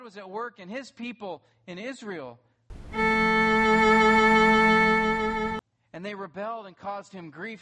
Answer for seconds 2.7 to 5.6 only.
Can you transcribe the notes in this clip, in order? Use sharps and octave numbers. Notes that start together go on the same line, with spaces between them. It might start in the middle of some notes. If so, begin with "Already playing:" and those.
A3 A4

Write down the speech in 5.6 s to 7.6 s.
and they rebelled and caused him grief.